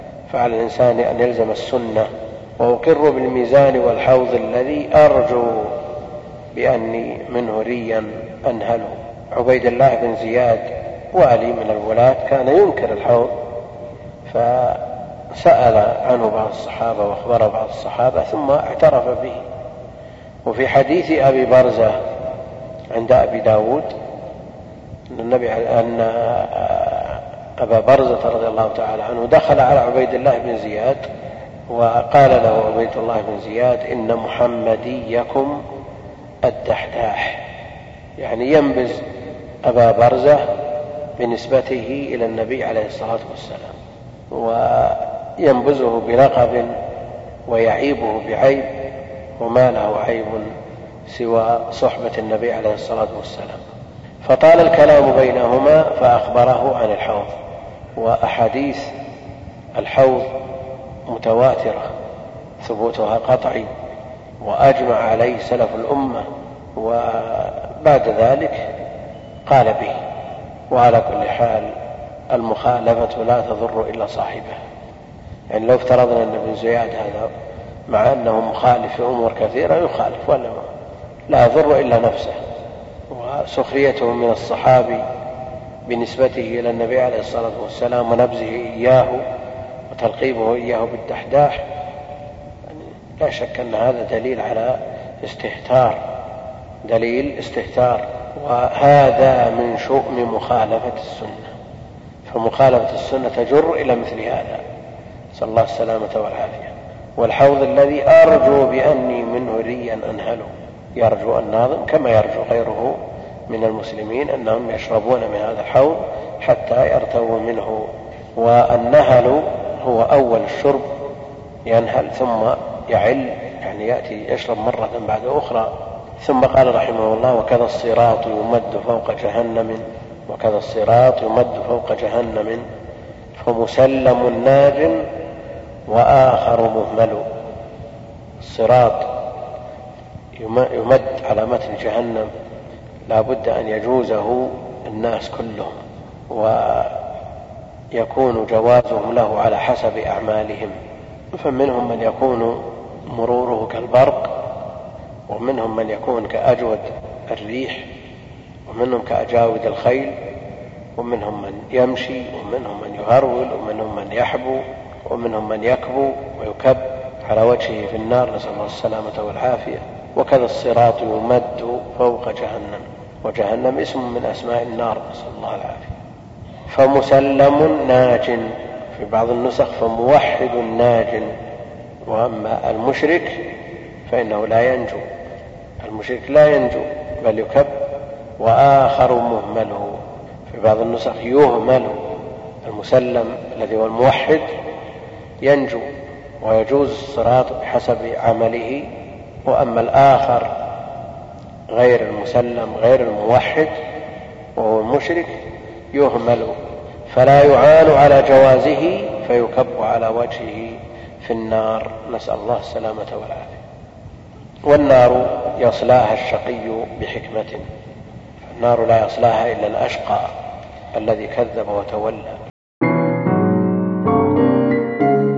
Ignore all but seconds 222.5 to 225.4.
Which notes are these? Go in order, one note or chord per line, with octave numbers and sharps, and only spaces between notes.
B2 E3 C#4 B4 C#5 C7
G#2 B2 F#3 D#4 F#4
G1 C3 A3 F5 C#6
C3 A#3 C4 D4
B6
C#3 G#3 F5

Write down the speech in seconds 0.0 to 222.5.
فعلى الإنسان أن يلزم السنة وأقر بالميزان والحوض الذي أرجو بأني منه ريا أنهله. عبيد الله بن زياد والي من الولاة كان ينكر الحوض فسأل عنه بعض الصحابة وأخبر بعض الصحابة ثم اعترف به. وفي حديث أبي برزة عند أبي داود أن النبي أن أبا برزة رضي الله تعالى عنه دخل على عبيد الله بن زياد وقال له عبيد الله بن زياد إن محمديكم الدحداح. يعني ينبز أبا برزة بنسبته إلى النبي عليه الصلاة والسلام وينبزه بلقب ويعيبه بعيب وما له عيب سوى صحبة النبي عليه الصلاة والسلام. فطال الكلام بينهما فأخبره عن الحوض. وأحاديث الحوض متواترة ثبوتها قطعي وأجمع عليه سلف الأمة وبعد ذلك قال به. وعلى كل حال المخالفة لا تضر إلا صاحبها. يعني لو افترضنا أن ابن زياد هذا مع أنه مخالف في أمور كثيرة يخالف ولا لا يضر إلا نفسه. وسخريته من الصحابي بنسبته إلى النبي عليه الصلاة والسلام ونبذه إياه وتلقيبه إياه بالدحداح يعني لا شك أن هذا دليل على استهتار دليل استهتار وهذا من شؤم مخالفة السنة فمخالفة السنة تجر إلى مثل هذا. نسأل الله السلامة والعافية. والحوض الذي أرجو بأني منه ريا أنهله يرجو الناظم كما يرجو غيره من المسلمين أنهم يشربون من هذا الحوض حتى يرتووا منه والنهل هو أول الشرب ينهل ثم يعل يعني يأتي يشرب مرة بعد أخرى. ثم قال رحمه الله وكذا الصراط يمد فوق جهنم وكذا الصراط يمد فوق جهنم. فمسلم ناج وآخر مهمل. الصراط يمد على متن جهنم. لا بد أن يجوزه الناس كلهم ويكون جوازهم له على حسب أعمالهم. فمنهم من يكون مروره كالبرق ومنهم من يكون كأجود الريح ومنهم كأجاود الخيل ومنهم من يمشي ومنهم من يهرول ومنهم من يحبو ومنهم من يكبو ويكب على وجهه في النار. نسأل الله السلامة والعافية. وكذا الصراط يمد فوق جهنم. وجهنم اسم من أسماء النار نسأل الله العافية. فمسلم ناج في بعض النسخ فموحد ناج. وأما المشرك فإنه لا ينجو. المشرك لا ينجو بل يكب. وآخر مهمله في بعض النسخ يهمل. المسلم الذي هو الموحد ينجو ويجوز الصراط بحسب عمله. وأما الآخر غير المسلم غير الموحد وهو المشرك يهمل فلا يعان على جوازه فيكب على وجهه في النار. نسأل الله السلامة والعافية. والنار يصلاها الشقي بحكمة النار لا يصلاها إلا الأشقى الذي كذب وتولى.